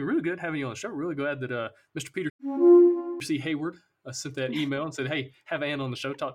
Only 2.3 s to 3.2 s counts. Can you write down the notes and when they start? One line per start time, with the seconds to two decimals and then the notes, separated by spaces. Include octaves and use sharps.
2.41 C#4
2.59 F4